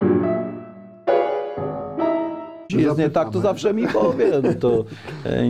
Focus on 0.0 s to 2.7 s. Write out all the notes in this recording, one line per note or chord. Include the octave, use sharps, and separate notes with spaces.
G2 A#2 F#3
E5
G#4 B4 C#5 D5 F5
G#1
D#4 E4 E5 A#5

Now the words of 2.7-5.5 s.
jest nie tak, to Zapytamy. zawsze mi powie. No to e,